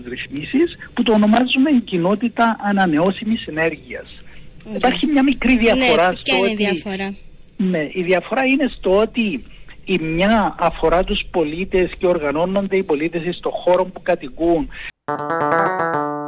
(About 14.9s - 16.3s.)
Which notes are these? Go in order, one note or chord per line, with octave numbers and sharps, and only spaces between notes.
D3
D3
E3
D3
E3
G3
F#3
E3
D3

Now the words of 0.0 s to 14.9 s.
ρυθμίσεις που το ονομάζουμε η κοινότητα ανανεώσιμης ενέργειας. Υπάρχει μια μικρή ναι, διαφορά ναι, στο ότι... διαφορά; Ναι, η διαφορά είναι στο ότι η μια αφορά τους πολίτες και οργανώνονται οι πολίτες στον χώρο που κατοικούν